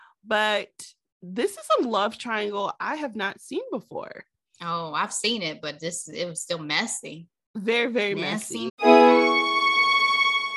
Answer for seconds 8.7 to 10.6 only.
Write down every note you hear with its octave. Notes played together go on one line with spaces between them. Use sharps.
B3 E4 G#4 D#6
C#6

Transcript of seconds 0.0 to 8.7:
But this is a love triangle I have not seen before. Oh, I've seen it, but this it was still messy. Very, very messy.